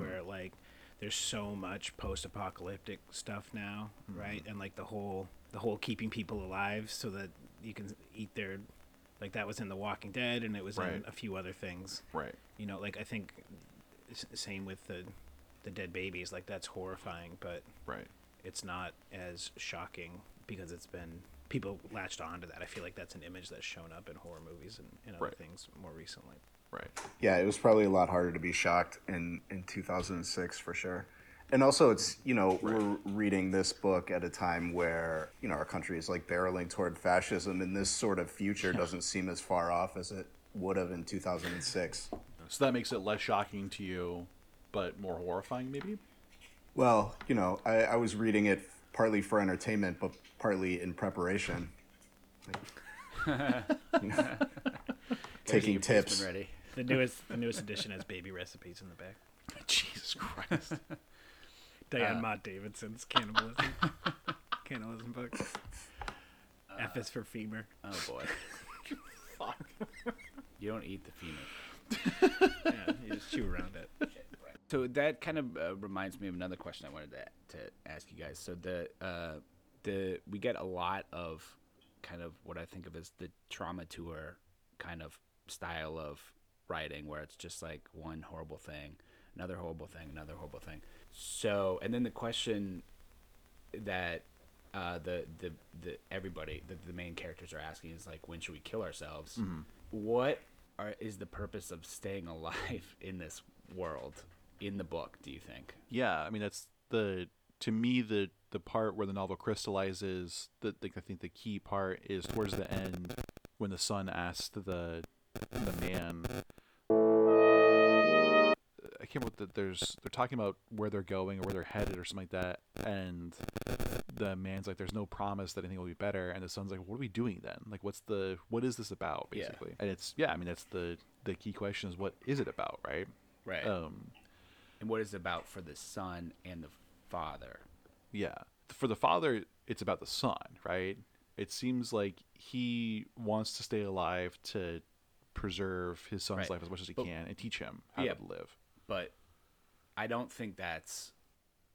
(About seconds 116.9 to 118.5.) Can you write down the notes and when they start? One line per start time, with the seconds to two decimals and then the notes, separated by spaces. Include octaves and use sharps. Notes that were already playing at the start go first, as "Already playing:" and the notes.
Already playing: A2 E3 A3
117.25 D#5
118.04 D#2 D#3 G#3